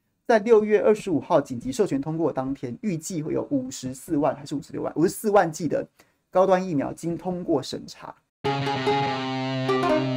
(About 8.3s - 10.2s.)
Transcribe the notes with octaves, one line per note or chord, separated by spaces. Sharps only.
C#3 G#4
C#3 G#4
C3
G#4
C#3
C#3
C3
G4
F4
D#4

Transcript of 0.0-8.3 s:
在六月二十五号紧急授权通过当天，预计会有五十四万还是五十六万，五十四万剂的高端疫苗经通过审查。